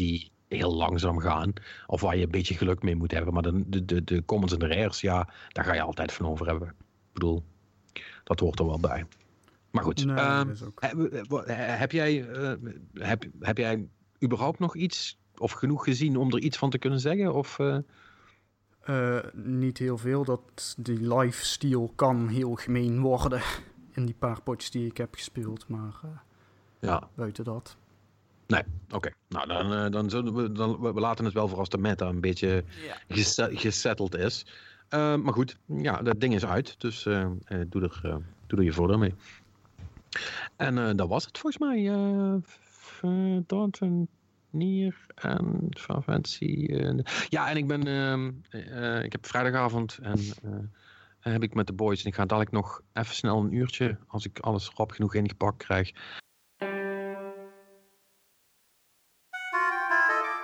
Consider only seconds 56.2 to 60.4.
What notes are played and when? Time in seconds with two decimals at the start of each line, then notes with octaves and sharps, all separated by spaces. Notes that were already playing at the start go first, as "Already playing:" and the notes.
56.62 G3
59.33 F#5
59.53 F4 F#4
59.71 G5
59.90 E4 F4
60.09 A4 D#5
60.24 D6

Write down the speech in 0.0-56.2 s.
Die heel langzaam gaan. Of waar je een beetje geluk mee moet hebben. Maar de, de, de, de commons en de rares, ja, daar ga je altijd van over hebben. Ik bedoel, dat hoort er wel bij. Maar goed, Nee, ehm, ook- heb, heb, jij, eh, heb, heb jij überhaupt nog iets of genoeg gezien om er iets van te kunnen zeggen? Of, eh, Eh, niet heel veel. Dat die lifestyle kan heel gemeen worden in die paar potjes die ik heb gespeeld. Maar eh, ja, buiten dat. nee, oké. Nou, dan, eh, dan zullen we, dan, we laten het wel voor als de meta een beetje gese- gesetteld is. Maar goed, ja, dat ding is uit. Dus eh, eh, doe, er, eh, doe er je voordeel mee. En eh, dat was het volgens mij. dat en Nier en Final Fantasy. eh, ja, en ik ben... ehm, eh, ik heb vrijdagavond en... eh, heb ik met de boys en ik ga dadelijk nog even snel een uurtje, als ik alles rap genoeg ingepakt krijg,